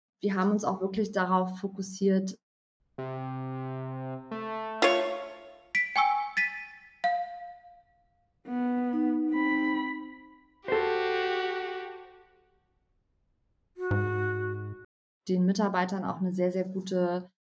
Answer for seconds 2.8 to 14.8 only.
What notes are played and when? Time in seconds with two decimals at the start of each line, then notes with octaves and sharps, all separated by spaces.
2.98 C3
4.31 A3
4.82 F4 C#5
5.75 B6 D7
5.96 G5 G#5 C#6 E6
6.37 A6 B6 D#7
7.04 F5
8.48 B3
8.93 D#4
9.30 C4 B5
10.68 F#4 G4 A4 C5
13.77 F#4
13.91 G#2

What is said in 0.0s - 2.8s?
wir haben uns auch wirklich darauf fokussiert,